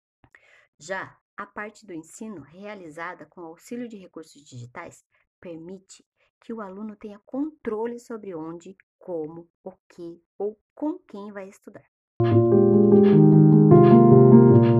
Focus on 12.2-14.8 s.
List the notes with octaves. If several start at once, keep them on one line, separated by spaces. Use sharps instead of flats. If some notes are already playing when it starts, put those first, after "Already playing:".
Already playing: A#2 F4
A#2
G#3 G4
G#3
G#3 G4
D#3
D#3
G#3
C3 F4
A#3
C3
A#3
A#2